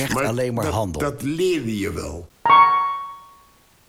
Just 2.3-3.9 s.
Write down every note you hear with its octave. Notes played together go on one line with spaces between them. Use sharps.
A#5 C#6